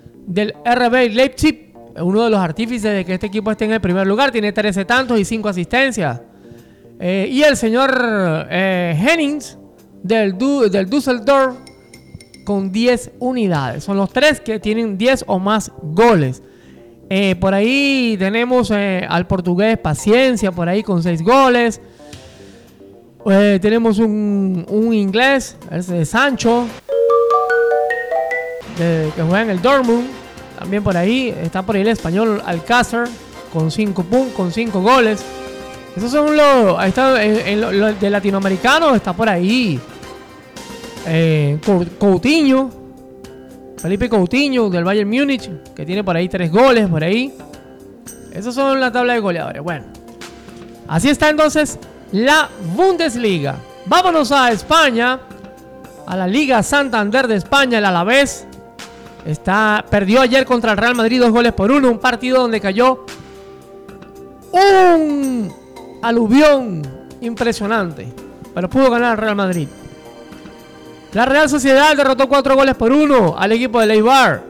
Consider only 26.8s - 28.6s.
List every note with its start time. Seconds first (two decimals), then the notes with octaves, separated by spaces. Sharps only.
26.89 A#4 C#5
27.09 A#4 D6
27.30 D5 D6
27.34 F#5
27.50 A#4 F#6
27.71 D5 F#5
27.90 B4 A#6
28.11 E5 G5
28.31 B4 B6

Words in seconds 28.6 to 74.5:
que juega en el Dortmund. También por ahí está por ahí el español Alcázar con 5 con cinco goles. Esos son los. Está, de latinoamericanos está por ahí. Coutinho. Felipe Coutinho del Bayern Múnich. Que tiene por ahí tres goles por ahí. Esos son la tabla de goleadores. Bueno. Así está entonces la Bundesliga. Vámonos a España. A la Liga Santander de España, el Alavés. Está, perdió ayer contra el Real Madrid dos goles por uno. Un partido donde cayó un aluvión impresionante. Pero pudo ganar el Real Madrid. La Real Sociedad derrotó cuatro goles por uno al equipo de Leibar.